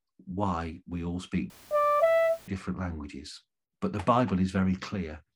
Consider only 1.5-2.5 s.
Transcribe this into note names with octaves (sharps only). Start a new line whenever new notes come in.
D5
E5